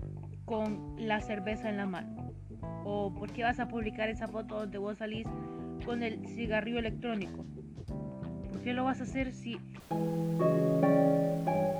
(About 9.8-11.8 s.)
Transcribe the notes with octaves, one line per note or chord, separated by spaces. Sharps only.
E3 G#3 G#5
C#3 F#4 G#4 D#5
C#4 D5 G5
G2 C#5 G5 G#5